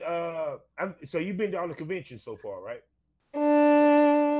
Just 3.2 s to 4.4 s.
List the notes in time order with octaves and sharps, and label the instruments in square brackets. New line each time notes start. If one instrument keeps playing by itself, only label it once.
[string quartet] D4